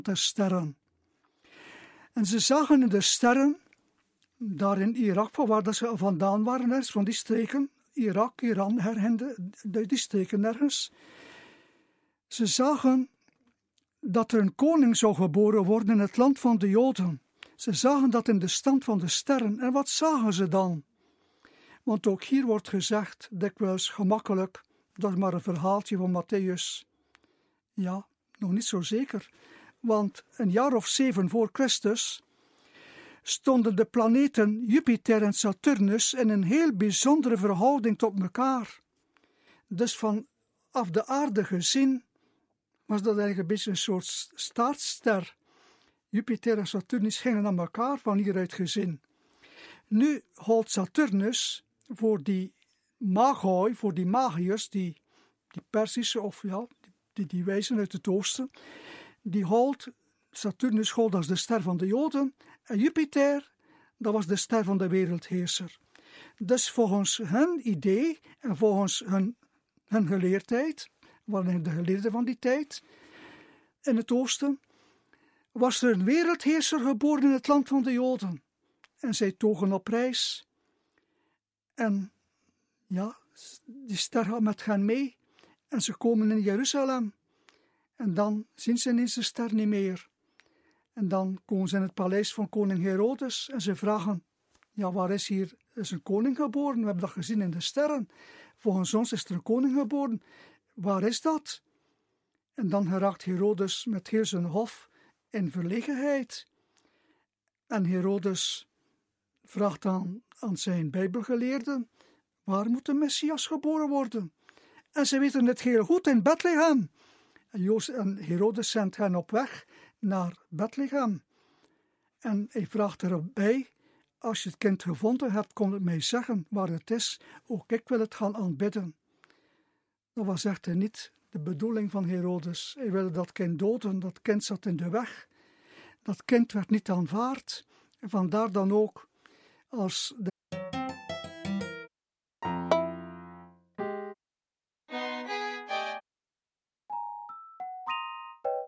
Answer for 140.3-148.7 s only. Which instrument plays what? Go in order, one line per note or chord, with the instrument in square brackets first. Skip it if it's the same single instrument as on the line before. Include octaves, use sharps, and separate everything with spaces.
[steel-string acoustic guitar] F#3
C4
A5
E5
E4
G3
A#4
[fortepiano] F2 A#5
[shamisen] E4
[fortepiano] G#3 G4
[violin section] B3 D#4 C6
B3 G#4 B6 D7
A3 G4 D5 D#5 G5 G#5
[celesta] G#5 A#5
E6
F#5
A#5 C6 D#6 A#6 D#7 F7
B4 C#5 D#5 G5